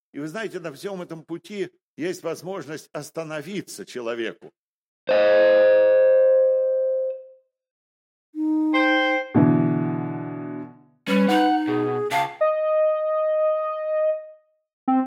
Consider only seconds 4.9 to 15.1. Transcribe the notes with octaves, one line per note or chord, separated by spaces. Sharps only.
C5 D#5
D#4
C5 G5
B2 D3 E3
G3 C#4 B4
D#4 F#5
B2 G#4
C#2 F5 A5
D#5
C4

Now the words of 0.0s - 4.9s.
И вы знаете, на всем этом пути есть возможность остановиться человеку.